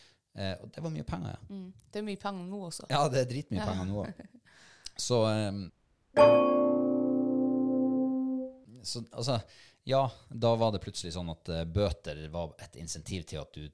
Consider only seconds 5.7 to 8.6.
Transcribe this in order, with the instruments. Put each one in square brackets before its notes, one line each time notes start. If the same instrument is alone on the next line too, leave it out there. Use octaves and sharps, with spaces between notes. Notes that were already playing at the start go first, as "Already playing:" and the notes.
[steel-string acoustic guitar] A#2 D3 [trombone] C4 [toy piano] D5 A5 C#6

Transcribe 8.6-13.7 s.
så altså Ja, da var det plutselig sånn at eh, bøter var et insentiv til at du,